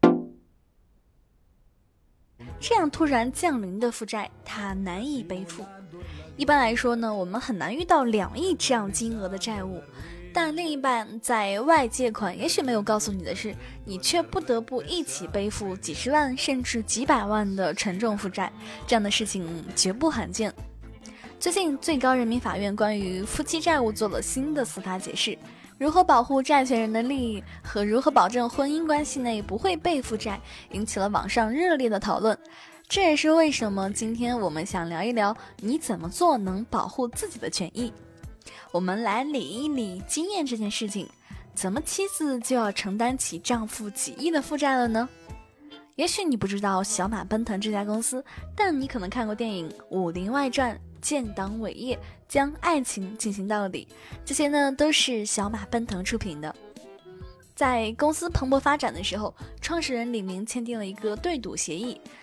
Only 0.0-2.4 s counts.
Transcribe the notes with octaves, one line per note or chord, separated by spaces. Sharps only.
F3 A3 B3 D4 F4 G4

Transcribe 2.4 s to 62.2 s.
这样突然降临的负债，她难以背负。一般来说呢，我们很难遇到两亿这样金额的债务。但另一半在外借款，也许没有告诉你的是，你却不得不一起背负几十万甚至几百万的沉重负债，这样的事情绝不罕见。最近，最高人民法院关于夫妻债务做了新的司法解释，如何保护债权人的利益和如何保证婚姻关系内不会被负债，引起了网上热烈的讨论。这也是为什么今天我们想聊一聊，你怎么做能保护自己的权益。我们来理一理经验这件事情，怎么妻子就要承担起丈夫几亿的负债了呢？也许你不知道小马奔腾这家公司，但你可能看过电影《武林外传》，建党伟业，将爱情进行到底，这些呢都是小马奔腾出品的。在公司蓬勃发展的时候，创始人李明签订了一个对赌协议。